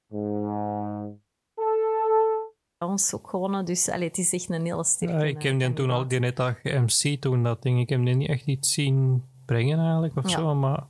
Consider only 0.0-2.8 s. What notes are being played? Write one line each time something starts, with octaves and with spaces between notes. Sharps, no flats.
G#2
A4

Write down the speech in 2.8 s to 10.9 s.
ons ook gewonnen. Dus allee, het is echt een hele sterke Ja, ik heb die eh, toen al, die net MC toen dat ding. Ik heb die niet echt iets zien brengen eigenlijk of zo, maar,